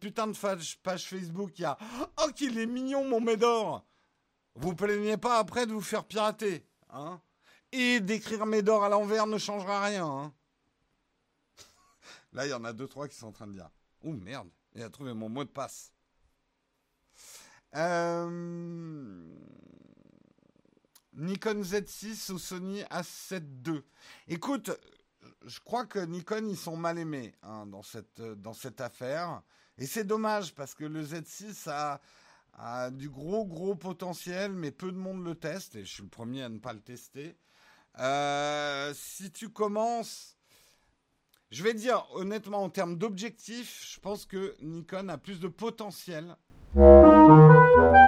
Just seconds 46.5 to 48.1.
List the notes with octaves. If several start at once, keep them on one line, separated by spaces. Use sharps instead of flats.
C#2
D#4
D#3
B4
E2
G5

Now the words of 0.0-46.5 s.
putain de page, Facebook il y a Oh qu'il est mignon mon Médor Vous plaignez pas après de vous faire pirater. Hein et d'écrire Médor à l'envers ne changera rien. Hein Là il y en a deux trois qui sont en train de dire Oh merde, il a trouvé mon mot de passe. Euh, Nikon Z6 ou Sony A7 II. Écoute, je crois que Nikon, ils sont mal aimés hein, dans, cette, dans cette affaire. Et c'est dommage parce que le Z6 a, a, du gros, gros potentiel, mais peu de monde le teste. Et je suis le premier à ne pas le tester. Euh, si tu commences... Je vais dire honnêtement en termes d'objectifs, je pense que Nikon a plus de potentiel